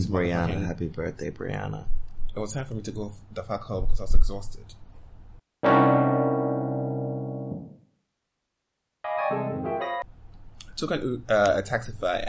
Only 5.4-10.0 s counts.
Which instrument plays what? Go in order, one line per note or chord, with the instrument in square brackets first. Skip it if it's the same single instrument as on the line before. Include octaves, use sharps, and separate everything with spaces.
[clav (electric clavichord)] C2 G3 C#4 D#4 F#4 A5
[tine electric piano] D#5 F5 G#5 B5 D6
D5 D#5 G5 G#5 C#6 D#6
C3 E3 G3 G#3 G#4 A4
F2 G#2 D#3 C4
F4 F#4 G#4 A#4 E5 G5
C5 C#5 F5 B5 D#6 A#6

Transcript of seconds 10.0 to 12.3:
I Took an, uh, a Taxify.